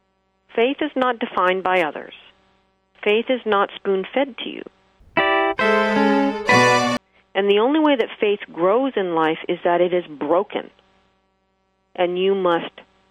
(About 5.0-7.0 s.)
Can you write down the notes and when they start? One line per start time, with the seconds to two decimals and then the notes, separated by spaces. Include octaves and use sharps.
5.17 E4 G4 D5
5.59 G#3 A4 C5 E5
5.96 C#4
6.49 B2 F#4 B4 D5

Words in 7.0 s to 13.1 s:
And the only way that faith grows in life is that it is broken. And you must